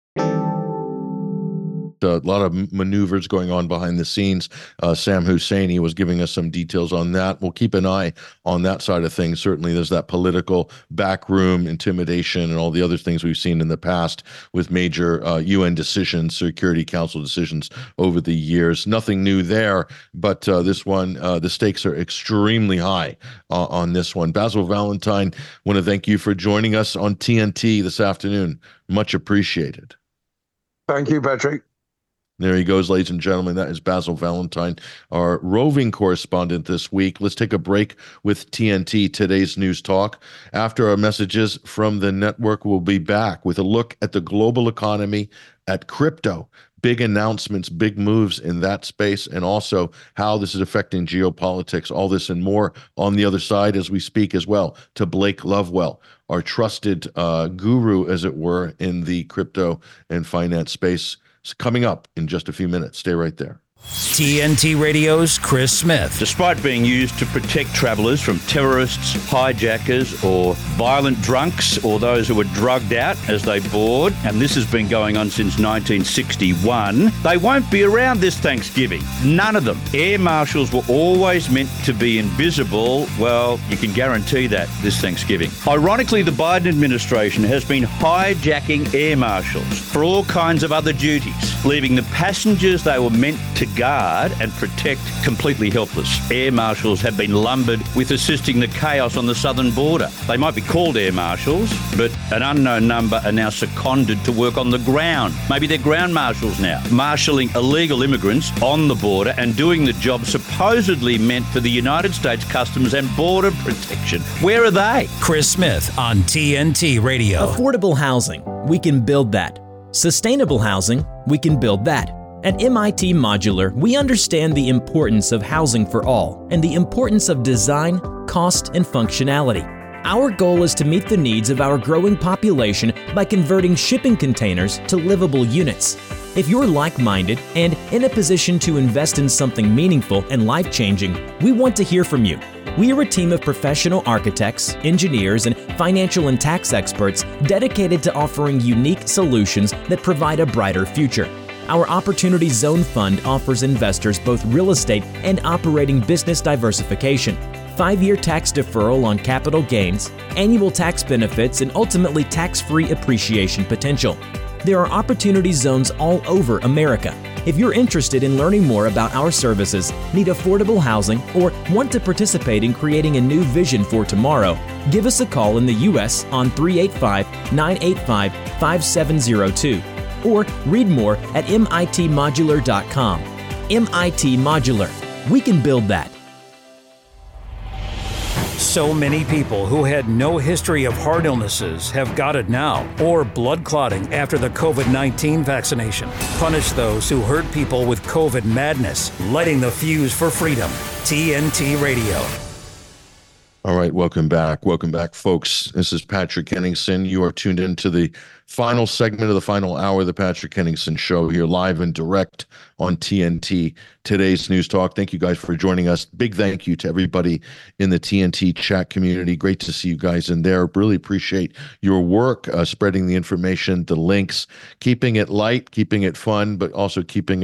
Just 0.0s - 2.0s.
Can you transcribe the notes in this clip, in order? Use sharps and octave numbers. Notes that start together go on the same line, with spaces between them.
D#3 E3 G3 C4 G4 A4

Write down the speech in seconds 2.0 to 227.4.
uh, a lot of maneuvers going on behind the scenes. Uh, Sam Husseini was giving us some details on that. We'll keep an eye on that side of things. Certainly, there's that political backroom intimidation and all the other things we've seen in the past with major uh, UN decisions, Security Council decisions over the years. Nothing new there, but uh, this one, uh, the stakes are extremely high uh, on this one. Basil Valentine, want to thank you for joining us on TNT this afternoon. Much appreciated. Thank you, Patrick. There he goes, ladies and gentlemen. That is Basil Valentine, our roving correspondent this week. Let's take a break with TNT, today's news talk. After our messages from the network, we'll be back with a look at the global economy, at crypto, big announcements, big moves in that space, and also how this is affecting geopolitics. All this and more on the other side as we speak as well to Blake Lovewell, our trusted uh, guru, as it were, in the crypto and finance space. It's coming up in just a few minutes. Stay right there. TNT Radio's Chris Smith. Despite being used to protect travellers from terrorists, hijackers, or violent drunks, or those who were drugged out as they board, and this has been going on since 1961, they won't be around this Thanksgiving. None of them. Air marshals were always meant to be invisible. Well, you can guarantee that this Thanksgiving. Ironically, the Biden administration has been hijacking air marshals for all kinds of other duties, leaving the passengers they were meant to guard and protect completely helpless. Air marshals have been lumbered with assisting the chaos on the southern border. They might be called air marshals, but an unknown number are now seconded to work on the ground. Maybe they're ground marshals now, marshalling illegal immigrants on the border and doing the job supposedly meant for the United States Customs and Border Protection. Where are they? Chris Smith on TNT Radio. Affordable housing, we can build that. Sustainable housing, we can build that. At MIT Modular, we understand the importance of housing for all and the importance of design, cost, and functionality. Our goal is to meet the needs of our growing population by converting shipping containers to livable units. If you're like minded and in a position to invest in something meaningful and life changing, we want to hear from you. We are a team of professional architects, engineers, and financial and tax experts dedicated to offering unique solutions that provide a brighter future. Our Opportunity Zone Fund offers investors both real estate and operating business diversification. five year tax deferral on capital gains, annual tax benefits, and ultimately tax free appreciation potential. There are opportunity zones all over America. If you're interested in learning more about our services, need affordable housing, or want to participate in creating a new vision for tomorrow, give us a call in the U.S. on 385 985 5702 or read more at mitmodular.com. MIT Modular. We can build that. So many people who had no history of heart illnesses have got it now, or blood clotting after the COVID 19 vaccination. Punish those who hurt people with COVID madness, lighting the fuse for freedom. TNT Radio. All right, welcome back. Welcome back, folks. This is Patrick Henningsen. You are tuned into the final segment of the final hour of the Patrick Henningsen Show here live and direct on TNT, today's News Talk. Thank you guys for joining us. Big thank you to everybody in the TNT chat community. Great to see you guys in there. Really appreciate your work uh, spreading the information, the links, keeping it light, keeping it fun, but also keeping